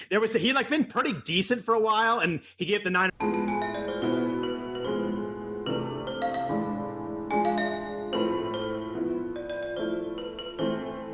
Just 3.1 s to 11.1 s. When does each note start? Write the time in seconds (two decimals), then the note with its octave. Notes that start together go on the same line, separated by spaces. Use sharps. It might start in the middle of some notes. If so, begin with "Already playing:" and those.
3.20 A2 F3 G#3 B3 A5
3.34 A5
3.48 G#5
3.62 E5
3.74 D5
3.88 C5
4.02 B2 B3 E4 C5
4.43 B4
4.75 B4
4.84 A2 F3 G#3 B3 C5
5.66 C3 E3 A3 D4 B4
6.07 C5
6.22 F5
6.34 F5
6.48 A2 E3 G#3 D4
7.31 F3 G#3 D4 G#5
7.45 F5
7.58 E5
8.12 A2 F3 A3 C4 B4
8.54 C5
8.94 F3 B3 E4
9.36 D5
9.50 D5
9.63 D5
9.76 F3 A3 E4 C5
10.18 B4
10.39 B4
10.59 E3 A3 C4 E4 C5